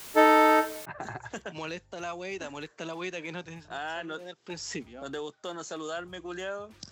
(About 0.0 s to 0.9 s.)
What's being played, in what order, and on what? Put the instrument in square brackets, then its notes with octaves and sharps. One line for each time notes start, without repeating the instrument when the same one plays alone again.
[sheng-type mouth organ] D#4 A4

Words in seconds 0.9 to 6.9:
molesta la weita, molesta la weita que no te Ah, no- al principio. ¿No te gustó no saludarme, culiado?